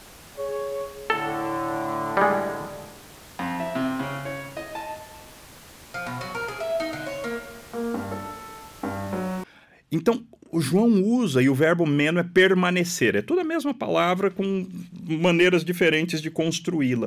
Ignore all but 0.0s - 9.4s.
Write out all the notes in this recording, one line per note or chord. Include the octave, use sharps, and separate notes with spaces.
G#4 C#5
A2 D3 A4
G3 G#3
F2
E5
C3
C#3
C#5
D#5
A5
F3
B2
F#3
A#4
G#4
E5
D#4
D3
C#5
A#3
A#3
G2
A4
G2
F#3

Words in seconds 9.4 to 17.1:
Então, o João usa, e o verbo meno é permanecer. É toda a mesma palavra com maneiras diferentes de construí-la.